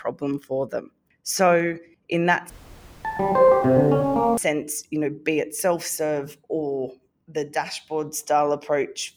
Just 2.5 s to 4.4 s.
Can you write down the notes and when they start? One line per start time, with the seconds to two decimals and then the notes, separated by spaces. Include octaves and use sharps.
3.05 A5
3.19 G3
3.35 C5
3.52 G4
3.64 C3
3.76 D3
3.92 C#4
4.16 A#3